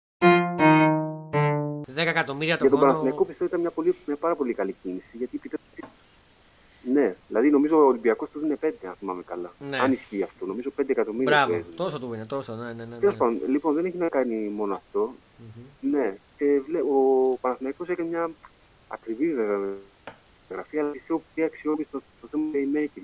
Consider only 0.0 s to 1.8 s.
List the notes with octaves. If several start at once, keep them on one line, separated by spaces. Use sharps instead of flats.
F3 F4
D#3 D#4
D3 D4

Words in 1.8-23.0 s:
10 εκατομμύρια το Για τον χρόνο. Παναθηναϊκό πιστεύω ήταν μια, πολύ, μια πάρα πολύ καλή κίνηση. Γιατί πήρε- Ναι, δηλαδή νομίζω ο Ολυμπιακός του δίνει 5, αν θυμάμαι καλά. Ναι. Αν ισχύει αυτό. Νομίζω 5 εκατομμύρια. του Μπράβο, έδινε. τόσο του είναι, τόσο. Ναι, ναι, ναι, ναι. Τέλος πάντων, λοιπόν, δεν έχει να κάνει μόνο αυτό. Μμμ. Ναι, και βλέ, ο Παναθηναϊκός έκανε μια ακριβή βέβαια γραφή, αλλά πιστεύω πιο αξιόπιστη στο, στο θέμα playmaker.